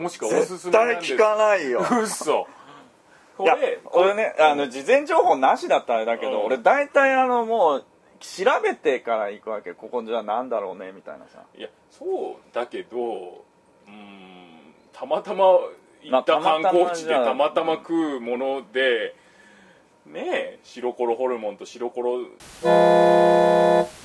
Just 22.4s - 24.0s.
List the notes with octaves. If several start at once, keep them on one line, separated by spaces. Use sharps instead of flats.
F3 G#3 F4 B4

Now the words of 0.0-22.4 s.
もしくはおすすめ絶対聞かないよ。嘘。こいやれ俺ねあの事前情報なしだったらあれだけどうん。俺大体あのもう調べてから行くわけ。ここじゃあなんだろうねみたいなさ。いやそうだけどうーんたまたま行った観光地でたまたま食うものでねえ白コロホルモンと白コロ